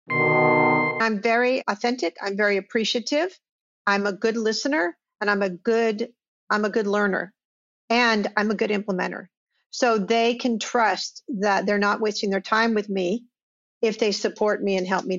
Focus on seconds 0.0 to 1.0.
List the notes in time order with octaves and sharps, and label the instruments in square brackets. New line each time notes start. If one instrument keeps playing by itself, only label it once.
[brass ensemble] B2 D3 D#3 [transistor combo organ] C6